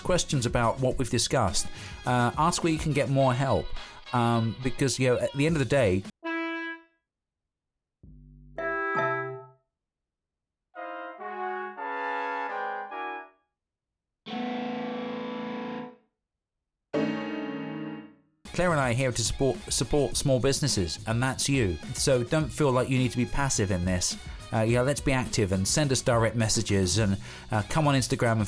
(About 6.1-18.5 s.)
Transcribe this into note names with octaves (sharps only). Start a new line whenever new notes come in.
E4
G1
E4 G4 E5
C3 E5 A5 E6
D#4 E4 C5 D#5 F5
G#3 F#4
C#4 G#4 B4 F5 A5
G#3 C4 B4 C5 D5 G5
D4 E4 F#4 A#4 G#5 D6
A3 B3
G2 D#3 A3 C#4 D#4